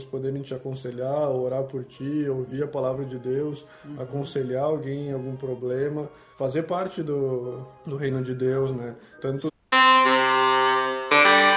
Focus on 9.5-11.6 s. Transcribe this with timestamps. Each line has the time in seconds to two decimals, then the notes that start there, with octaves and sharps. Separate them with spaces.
9.72 C4
10.05 C3
11.11 D3
11.25 G3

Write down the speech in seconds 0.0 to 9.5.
poderem te aconselhar, orar por ti, ouvir a palavra de Deus, aconselhar alguém em algum problema, fazer parte do, do reino de Deus, né? Tanto